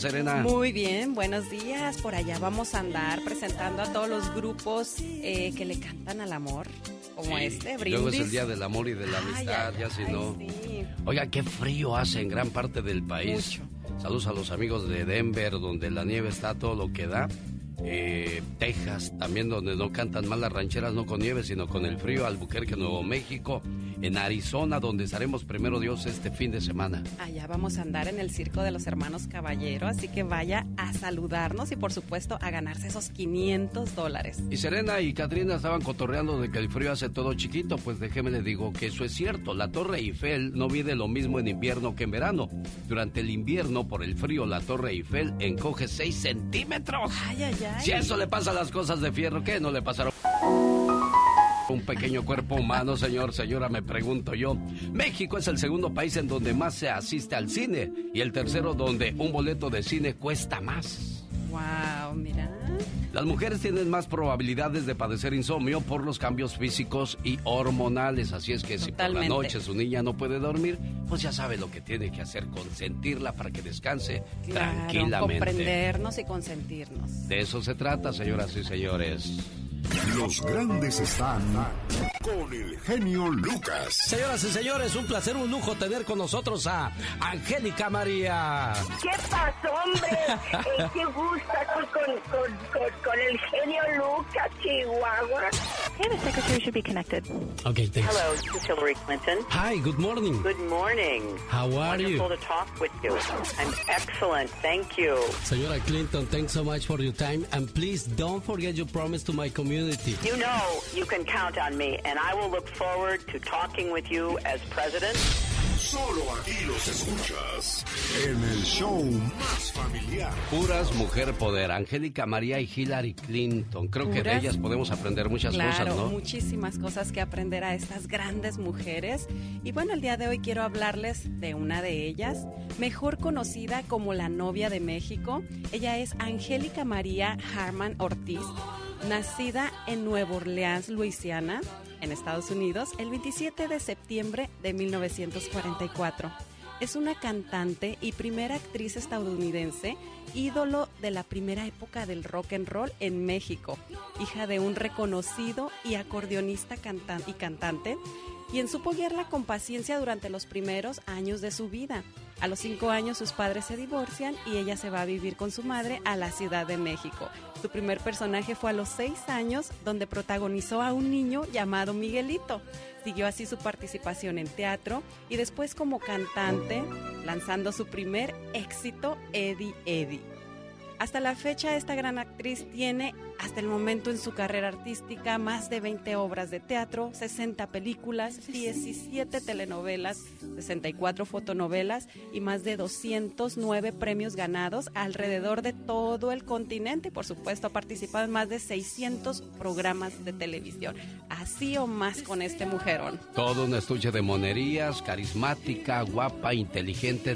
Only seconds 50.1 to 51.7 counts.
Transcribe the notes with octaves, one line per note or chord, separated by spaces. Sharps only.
F#5
G#5
F#3 B3 E4 A#5
D#6
C#6
B5
A#5
G#5